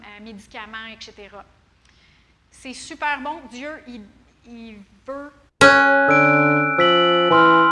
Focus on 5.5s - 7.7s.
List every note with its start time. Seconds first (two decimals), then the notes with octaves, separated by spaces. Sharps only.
5.61 C#4 G#5 F#6
6.09 D3 E6 D7
6.79 F3 E6 B6 F#7
7.30 E3 G#5 C6 F6